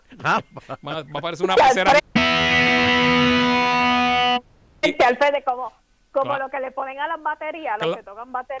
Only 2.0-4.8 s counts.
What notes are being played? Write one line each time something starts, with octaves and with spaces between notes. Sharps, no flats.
B3 E5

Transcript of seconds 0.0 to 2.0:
Ah, Va, va a aparecer una al pecera aquí.